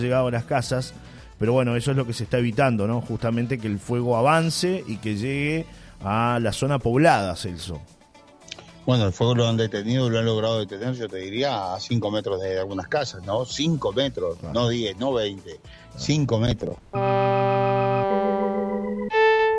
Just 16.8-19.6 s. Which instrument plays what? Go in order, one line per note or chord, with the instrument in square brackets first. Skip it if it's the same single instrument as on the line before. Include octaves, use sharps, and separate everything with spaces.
[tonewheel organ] B2 D#6 [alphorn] G3
[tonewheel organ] G#3 B4
[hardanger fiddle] A4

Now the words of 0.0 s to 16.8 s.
llegado a las casas, pero bueno, eso es lo que se está evitando, ¿no? Justamente que el fuego avance y que llegue a la zona poblada, Celso. Bueno, el fuego lo han detenido, lo han logrado detener, yo te diría, a 5 metros de algunas casas, ¿no? 5 metros, no 10, no 20, 5 metros.